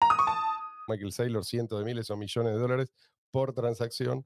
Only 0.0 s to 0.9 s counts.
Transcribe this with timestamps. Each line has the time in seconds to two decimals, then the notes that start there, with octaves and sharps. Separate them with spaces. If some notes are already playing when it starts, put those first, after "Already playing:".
0.02 A#5
0.10 D#6
0.19 C#6
0.27 A5